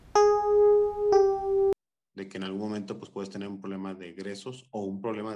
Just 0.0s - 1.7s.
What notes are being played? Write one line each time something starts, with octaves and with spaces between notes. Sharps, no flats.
G#4
G4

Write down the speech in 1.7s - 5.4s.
de que en algún momento pues puedes tener un problema de egresos o un problema